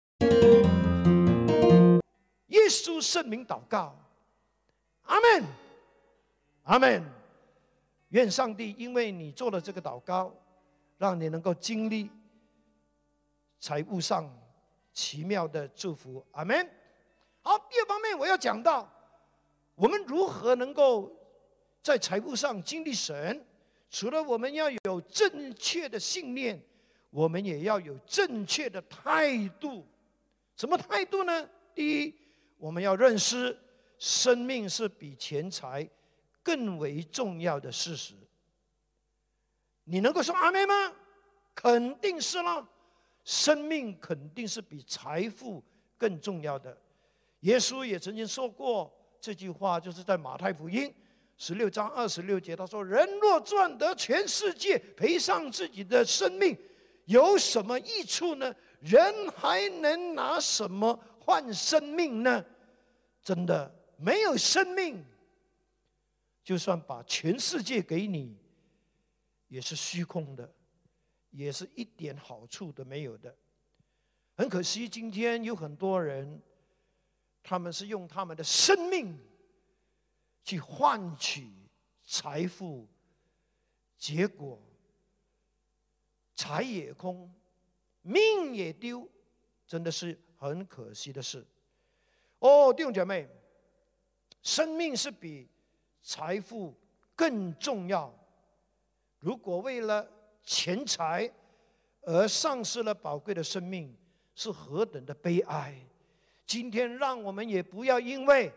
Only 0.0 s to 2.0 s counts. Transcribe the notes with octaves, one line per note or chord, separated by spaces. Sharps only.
A#3 C#4
C4
G3 A#3
C4
F2 C4
F2
F3
A#2
A#3 D#4
F4
F3